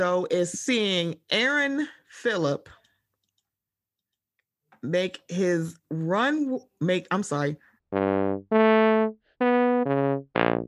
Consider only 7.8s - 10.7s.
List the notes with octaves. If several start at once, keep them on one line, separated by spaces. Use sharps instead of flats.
G2
A3
B3
C#3
A#1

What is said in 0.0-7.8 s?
though is seeing Aaron Philip make his run make I'm sorry,